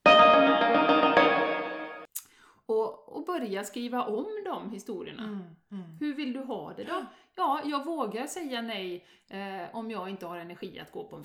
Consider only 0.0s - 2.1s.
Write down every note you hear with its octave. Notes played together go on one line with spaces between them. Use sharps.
A#3 D#5
A#3
C#4
D#3
A#3
D#3
D#3
D#3
D#3 C#5